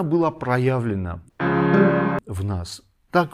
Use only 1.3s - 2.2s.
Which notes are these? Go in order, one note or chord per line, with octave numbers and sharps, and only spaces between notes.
C#2 C#3 F3 G#3
G3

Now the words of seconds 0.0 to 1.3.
была проявлена